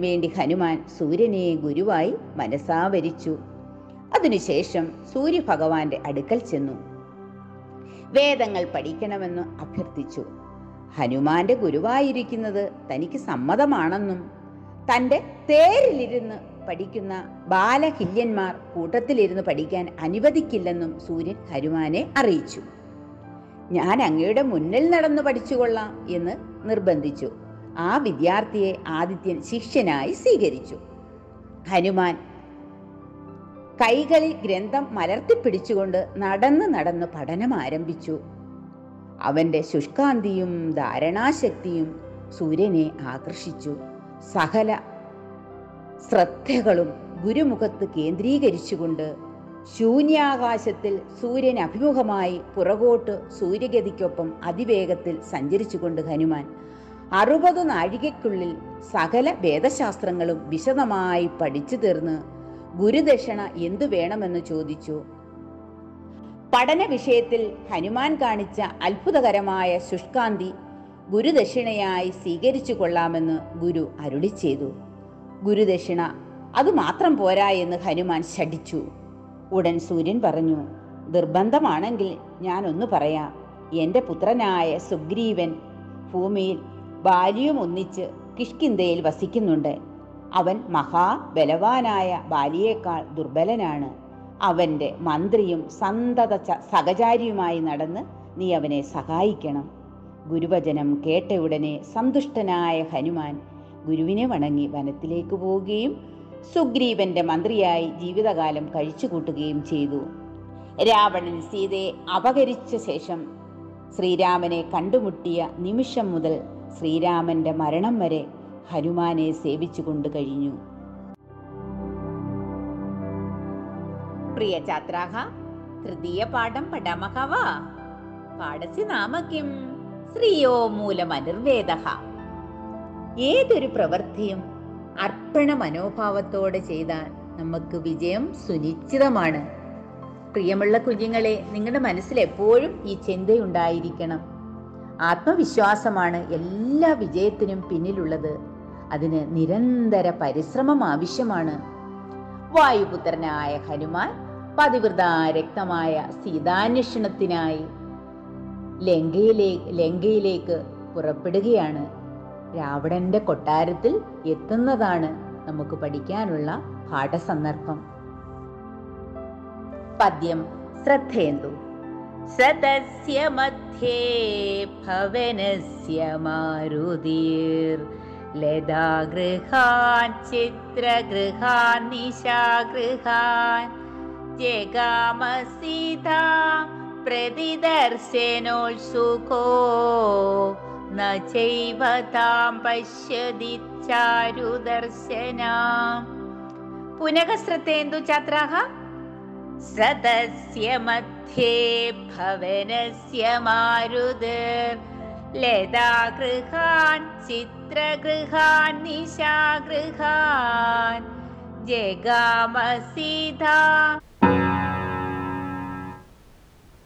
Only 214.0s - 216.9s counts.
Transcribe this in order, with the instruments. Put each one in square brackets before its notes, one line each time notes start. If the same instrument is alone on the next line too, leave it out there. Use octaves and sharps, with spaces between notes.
[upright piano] E1 F#2 B4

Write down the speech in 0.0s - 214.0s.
വേണ്ടി ഹനുമാൻ സൂര്യനെ ഗുരുവായി മനസാവരിച്ചു അതിനുശേഷം സൂര്യഭഗവാന്റെ അടുക്കൽ ചെന്നു. വേദങ്ങൾ പഠിക്കണമെന്ന് അഭ്യർത്ഥിച്ചു. ഹനുമാന്റെ ഗുരുവായിരിക്കുന്നത് തനിക്ക് സമ്മതമാണെന്നും തന്റെ തേരിലിരുന്ന് പഠിക്കുന്ന ബാലഹില്യന്മാർ കൂട്ടത്തിലിരുന്ന് പഠിക്കാൻ അനുവദിക്കില്ലെന്നും സൂര്യൻ ഹനുമാനെ അറിയിച്ചു. ഞാൻ അങ്ങയുടെ മുന്നിൽ നടന്ന് പഠിച്ചുകൊള്ളാം എന്ന് നിർബന്ധിച്ചു. ആ വിദ്യാർത്ഥിയെ ആദിത്യൻ ശിഷ്യനായി സ്വീകരിച്ചു. ഹനുമാൻ കൈകളിൽ ഗ്രന്ഥം മലർത്തിപ്പിടിച്ചുകൊണ്ട് നടന്ന് നടന്ന് പഠനം ആരംഭിച്ചു. അവന്റെ ശുഷ്കാന്തിയും ധാരണാശക്തിയും സൂര്യനെ ആകർഷിച്ചു. സകല ശ്രദ്ധകളും ഗുരുമുഖത്ത് കേന്ദ്രീകരിച്ചുകൊണ്ട് ശൂന്യാകാശത്തിൽ സൂര്യൻ അഭിമുഖമായി പുറകോട്ട് സൂര്യഗതിക്കൊപ്പം അതിവേഗത്തിൽ സഞ്ചരിച്ചുകൊണ്ട് ഹനുമാൻ. അറുപത് നാഴികയ്ക്കുള്ളിൽ സകല വേദശാസ്ത്രങ്ങളും വിശദമായി പഠിച്ചു തീർന്ന് ഗുരുദക്ഷിണ എന്തു വേണമെന്ന് ചോദിച്ചു. പഠന വിഷയത്തിൽ ഹനുമാൻ കാണിച്ച അത്ഭുതകരമായ ശുഷ്കാന്തി ഗുരുദക്ഷിണയായി സ്വീകരിച്ചു കൊള്ളാമെന്ന് ഗുരു അരുളി ചെയ്തു. ഗുരുദക്ഷിണ അതുമാത്രം പോരാ എന്ന് ഹനുമാൻ ശഠിച്ചു. ഉടൻ സൂര്യൻ പറഞ്ഞു നിർബന്ധമാണെങ്കിൽ ഞാനൊന്നു പറയാം. എന്റെ പുത്രനായ സുഗ്രീവൻ ഭൂമിയിൽ ബാലിയും ഒന്നിച്ച് കിഷ്കിന്തയിൽ വസിക്കുന്നുണ്ട്. അവൻ മഹാബലവാനായ ബാലിയേക്കാൾ ദുർബലനാണ്. അവന്റെ മന്ത്രിയും സന്തത സഹചാരിയുമായി നടന്ന് നീ അവനെ സഹായിക്കണം. ഗുരുവചനം ഉടനെ സന്തുഷ്ടനായ ഹനുമാൻ ഗുരുവിനെ വണങ്ങി വനത്തിലേക്ക് പോവുകയും സുഗ്രീവന്റെ മന്ത്രിയായി ജീവിതകാലം കഴിച്ചുകൂട്ടുകയും ചെയ്തു. രാവണൻ സീതയെ അപകരിച്ച ശേഷം ശ്രീരാമനെ കണ്ടുമുട്ടിയ നിമിഷം മുതൽ ശ്രീരാമന്റെ മരണം വരെ ഹനുമാനെ സേവിച്ചുകൊണ്ട് കഴിഞ്ഞു. പ്രിയ ഛാത്രാः തൃതീയപാഠം പഠാമः वा പാഠസ്യ നാമ കിം ശ്രീയോ മൂലമനിർവേദഃ. ഏതൊരു പ്രവൃത്തിയും അർപ്പണ മനോഭാവത്തോടെ ചെയ്താൽ നമുക്ക് വിജയം സുനിശ്ചിതമാണ്. പ്രിയമുള്ള കുഞ്ഞുങ്ങളെ നിങ്ങളുടെ മനസ്സിൽ എപ്പോഴും ഈ ചിന്തയുണ്ടായിരിക്കണം. ആത്മവിശ്വാസമാണ് എല്ലാ വിജയത്തിനും പിന്നിലുള്ളത്. അതിന് നിരന്തര പരിശ്രമം ആവശ്യമാണ്. വായുപുത്രനായ ഹനുമാൻ പതിവൃത രക്തമായ സീതാന്വേഷണത്തിനായി ലങ്കയിലേ ലങ്കയിലേക്ക് പുറപ്പെടുകയാണ്. രാവണന്റെ കൊട്ടാരത്തിൽ എത്തുന്നതാണ് നമുക്ക് പഠിക്കാനുള്ള പാഠസന്ദർഭം. പദ്യം ശ്രദ്ധേന്ദു. സതസ്യ മധ്യേ ഭവനസ്യ മാരുതിർ. ലതാഗൃഹാൻ ചിത്രഗൃഹാൻ നിശാഗൃഹാൻ. ജഗാമസീതാ പ്രതിദർശനോത്സുകോ. ന ചൈവ താം പശ്യതി ചാരുദർശനാം പുനഃ ശ്രദ്ധേന്ദു ഛാത്രാः സദസ്യ മധ്യേ ഭവനസ്യ മാരുതിർ ലതാഗൃഹാൻ ചിത്രഗൃഹാൻ നിശാഗൃഹാൻ. ജഗാമസീതാ